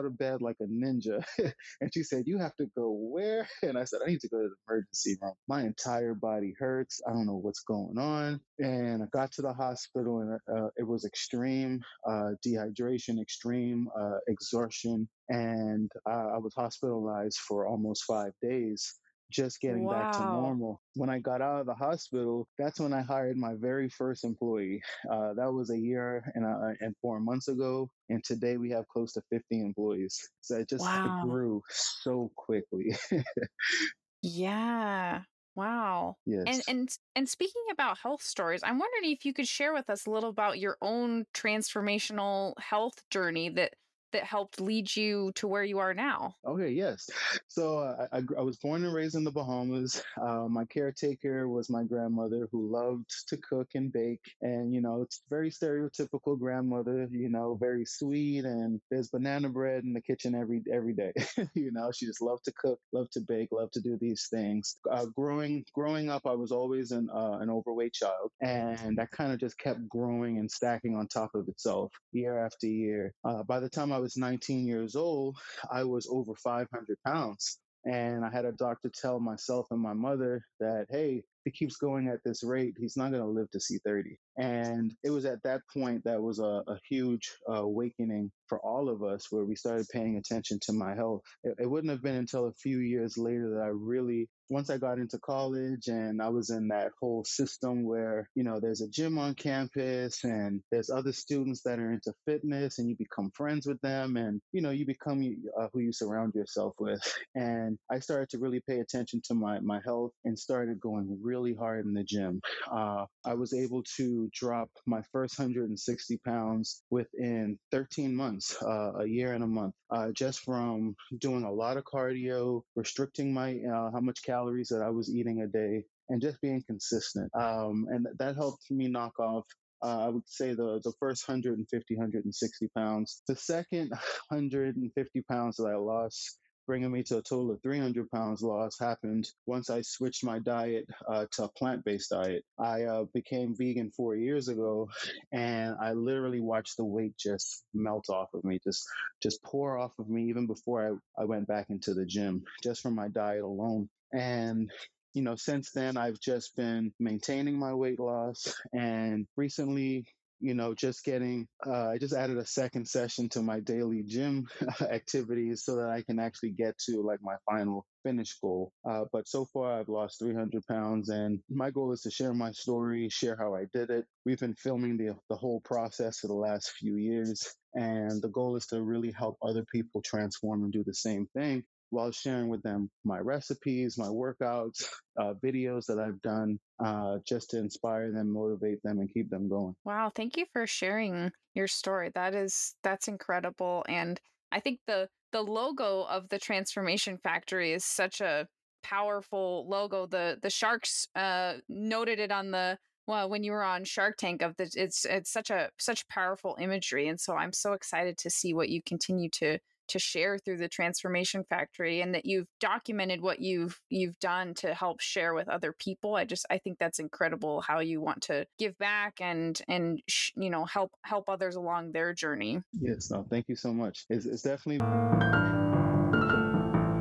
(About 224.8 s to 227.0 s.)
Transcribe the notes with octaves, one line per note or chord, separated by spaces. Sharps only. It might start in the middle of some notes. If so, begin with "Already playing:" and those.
Already playing: A2 A#3
A#3
A1
G6
G2 F6
G2
G1
G1
A3 F6
E6
A3 F6
A1
A1